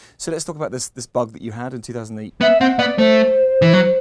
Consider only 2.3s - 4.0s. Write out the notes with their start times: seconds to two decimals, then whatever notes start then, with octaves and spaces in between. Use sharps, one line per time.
2.41 B3 E5
2.60 C4 F#5
2.79 B3 D5
2.98 A3 C5
3.62 E3
3.74 F#3